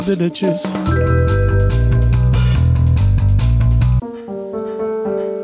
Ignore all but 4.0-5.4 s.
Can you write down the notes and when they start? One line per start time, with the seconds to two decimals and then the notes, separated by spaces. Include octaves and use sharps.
4.02 A#3
4.28 G3
4.53 A3
4.79 A3
5.05 G3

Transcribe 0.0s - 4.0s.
Sinne, tschüss.